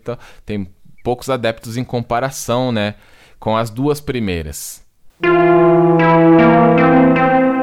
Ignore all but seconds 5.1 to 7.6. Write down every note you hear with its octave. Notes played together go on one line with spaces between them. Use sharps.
E3 F4
E4
A#3
C4
C4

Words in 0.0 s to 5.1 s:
tá, tem poucos adeptos em comparação, né, com as duas primeiras.